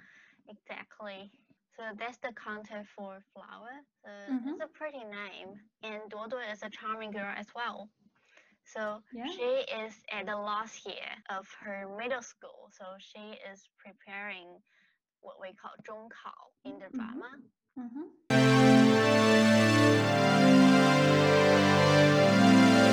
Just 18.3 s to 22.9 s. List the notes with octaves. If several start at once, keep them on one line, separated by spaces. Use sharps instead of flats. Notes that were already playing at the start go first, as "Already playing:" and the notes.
Already playing: C3 A3 C4 G5
A2 A3 D4 A5
D3 G3 C4 F5
C5
G2 D3 G3 D4
D5
A2 G3 C4 F5
G5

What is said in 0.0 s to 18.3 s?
Exactly. So that's the counter for flower. So Mhm. it's a pretty name. And Duo is a charming girl as well. So Yeah. she is at the last year of her middle school. So she is preparing what we call 中考 in the Mhm. drama. Mm-hmm.